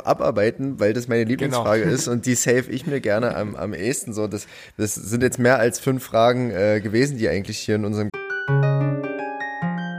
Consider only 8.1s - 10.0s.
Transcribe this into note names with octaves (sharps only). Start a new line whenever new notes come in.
G4
F#6
C#3
D#5
D4
G4
G#5
A#6
F3
G6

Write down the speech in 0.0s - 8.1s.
abarbeiten, weil das meine Lieblingsfrage genau. ist und die save ich mir gerne am, am ehesten so. Das, das sind jetzt mehr als fünf Fragen äh, gewesen, die eigentlich hier in unserem